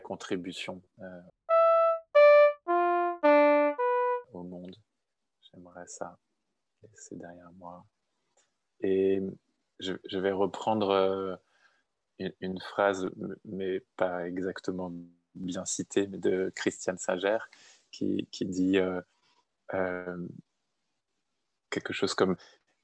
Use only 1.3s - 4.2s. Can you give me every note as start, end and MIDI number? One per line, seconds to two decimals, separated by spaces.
1.50 1.94 76
2.15 2.47 74
2.68 3.11 65
3.24 3.70 62
3.79 4.15 71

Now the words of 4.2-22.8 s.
au monde. J'aimerais ça laisser derrière moi. Et je, vais reprendre euh, une, phrase, mais pas exactement bien citée, mais de Christiane Sager, qui, dit euh, euh, quelque chose comme